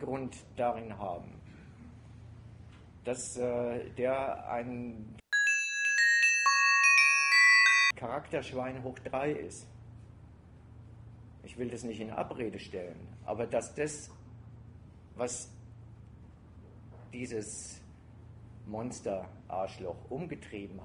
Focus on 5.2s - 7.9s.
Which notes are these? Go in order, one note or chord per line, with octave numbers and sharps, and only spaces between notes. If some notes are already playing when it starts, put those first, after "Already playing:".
G#6
E7
E7
A#6
E7
C#6
D#7
D7
B6
G6